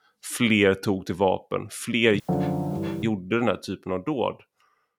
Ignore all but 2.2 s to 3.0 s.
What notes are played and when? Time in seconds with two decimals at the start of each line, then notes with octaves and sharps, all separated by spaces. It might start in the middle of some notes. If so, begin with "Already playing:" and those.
2.29 F#2 D3 F3
2.71 G2 E3